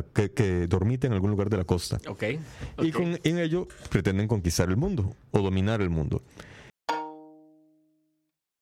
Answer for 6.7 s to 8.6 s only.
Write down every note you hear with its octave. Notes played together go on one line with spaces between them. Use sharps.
D#3 A#5